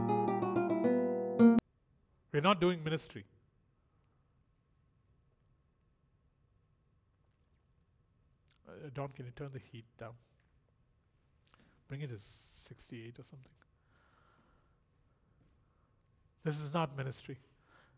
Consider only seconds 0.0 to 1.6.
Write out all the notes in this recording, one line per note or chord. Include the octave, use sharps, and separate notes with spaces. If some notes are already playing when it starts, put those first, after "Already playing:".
Already playing: A#2 G3
G#4
G4
F#4
F4
E4
B3
A#3